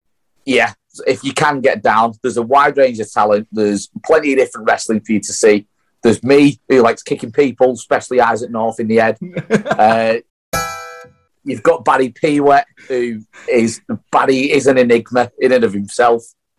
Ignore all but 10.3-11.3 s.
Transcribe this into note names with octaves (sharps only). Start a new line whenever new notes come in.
B4 E5 G5 G#5